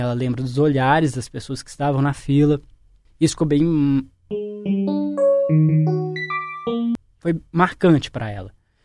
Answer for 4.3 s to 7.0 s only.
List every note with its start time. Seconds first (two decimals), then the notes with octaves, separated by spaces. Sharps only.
4.31 G#3
4.66 G3
4.87 D4
5.17 C#5
5.49 D#3
5.69 D#3
5.87 F#4
6.16 B6
6.30 D6
6.67 A#3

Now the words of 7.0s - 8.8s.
foi marcante para ela.